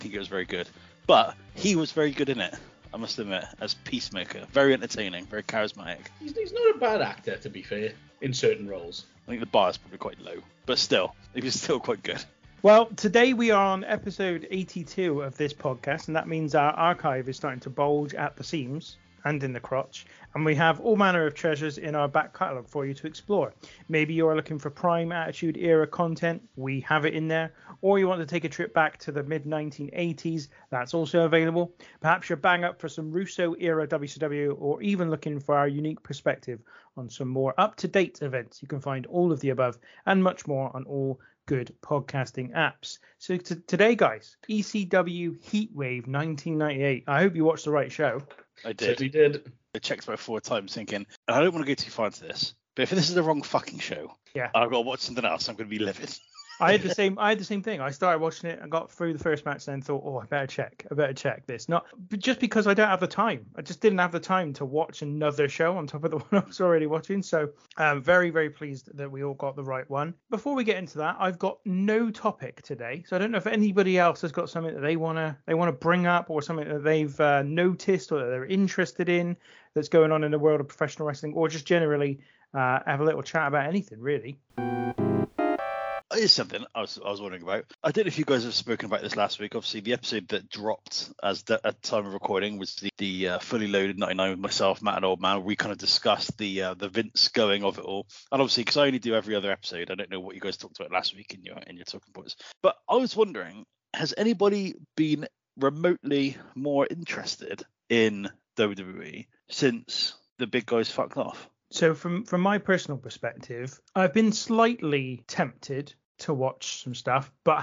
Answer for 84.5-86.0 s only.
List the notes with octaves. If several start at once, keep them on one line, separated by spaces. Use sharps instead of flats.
A#2 B3 F#4 G5
G#2 C3 F3 G#3 E4 G4
D4 D#4 F4 G#4 D#5 F5
C#5 D5 E5 G5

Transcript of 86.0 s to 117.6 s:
Here's something I was, I was wondering about. I don't know if you guys have spoken about this last week. Obviously, the episode that dropped as the, at time of recording was the, the uh, fully loaded 99 with myself, Matt, and Old Man. We kind of discussed the uh, the Vince going of it all, and obviously because I only do every other episode, I don't know what you guys talked about last week in your in your talking points. But I was wondering, has anybody been remotely more interested in WWE since the big guys fucked off? So from from my personal perspective, I've been slightly tempted to watch some stuff, but